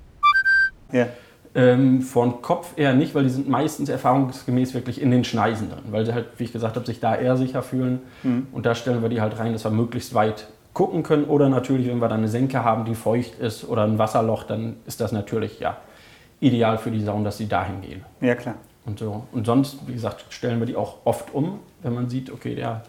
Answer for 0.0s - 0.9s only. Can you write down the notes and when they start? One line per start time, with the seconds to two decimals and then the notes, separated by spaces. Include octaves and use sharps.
0.23 D6
0.34 G6
0.45 G6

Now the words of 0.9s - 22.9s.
Ja, Ähm, von Kopf eher nicht, weil die sind meistens erfahrungsgemäß wirklich in den Schneisen drin, weil sie halt, wie ich gesagt habe, sich da eher sicher fühlen. Und da stellen wir die halt rein, dass wir möglichst weit gucken können. Oder natürlich, wenn wir dann eine Senke haben, die feucht ist oder ein Wasserloch, dann ist das natürlich ja ideal für die Sauen, dass sie dahin gehen. ja klar. Und, so. und sonst, wie gesagt, stellen wir die auch oft um, wenn man sieht, okay, der